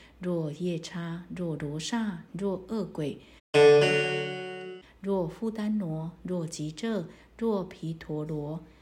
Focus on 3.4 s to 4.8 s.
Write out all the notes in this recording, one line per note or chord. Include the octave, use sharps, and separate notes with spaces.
D3
F#3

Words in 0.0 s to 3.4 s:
若夜叉，若罗刹，若恶鬼，